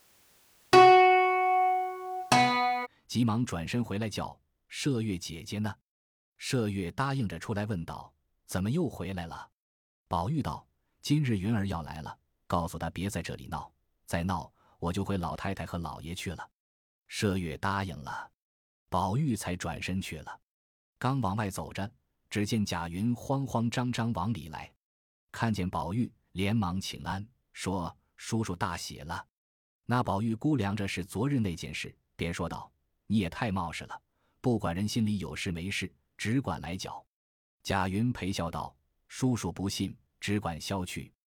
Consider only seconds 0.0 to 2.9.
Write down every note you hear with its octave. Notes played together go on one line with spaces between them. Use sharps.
F#4
B3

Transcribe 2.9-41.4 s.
急忙转身回来叫麝月姐姐呢。麝月答应着出来问道：“怎么又回来了？”宝玉道：“今日云儿要来了，告诉他别在这里闹，再闹我就回老太太和老爷去了。”麝月答应了，宝玉才转身去了。刚往外走着，只见贾云慌慌张张往里来，看见宝玉，连忙请安，说：“叔叔大喜了。”那宝玉估量着是昨日那件事，便说道：“你也太冒失了，不管人心里有事没事，只管来搅。”贾云陪笑道：“叔叔不信，只管消去。